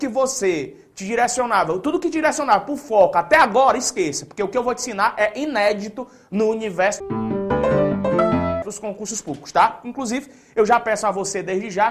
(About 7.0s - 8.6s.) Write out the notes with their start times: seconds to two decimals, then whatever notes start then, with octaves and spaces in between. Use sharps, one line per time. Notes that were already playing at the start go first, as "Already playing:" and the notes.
Already playing: G4
7.10 A2
7.30 G3
7.50 D2 B4
7.63 C5
7.71 D3 G3
7.78 D5
7.91 G2
8.04 C5
8.11 F3 A3
8.19 E5
8.32 F2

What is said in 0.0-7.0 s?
que você te direcionava, tudo que direcionava por foco até agora, esqueça, porque o que eu vou te ensinar é inédito no universo